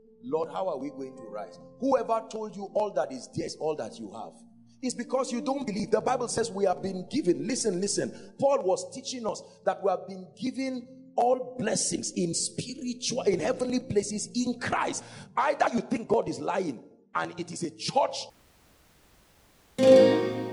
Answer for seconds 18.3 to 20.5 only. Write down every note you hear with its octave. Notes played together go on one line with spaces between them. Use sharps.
A#3 C4 D#4 F#4 G4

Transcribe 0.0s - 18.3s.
Lord, how are we going to rise? Whoever told you all that is there is all that you have? It's because you don't believe. The Bible says we have been given. Listen, listen. Paul was teaching us that we have been given all blessings in spiritual, in heavenly places in Christ. Either you think God is lying and it is a church